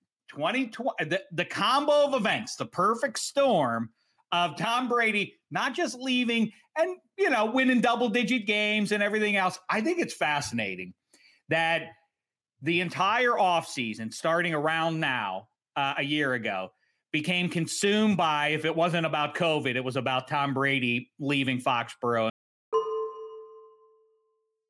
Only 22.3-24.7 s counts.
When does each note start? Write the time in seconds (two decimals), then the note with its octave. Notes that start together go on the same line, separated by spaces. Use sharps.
22.73 A4 C6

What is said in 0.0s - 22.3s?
2020, the, the combo of events, the perfect storm of Tom Brady not just leaving and, you know, winning double digit games and everything else. I think it's fascinating that the entire offseason, starting around now, uh, a year ago, became consumed by, if it wasn't about COVID, it was about Tom Brady leaving Foxborough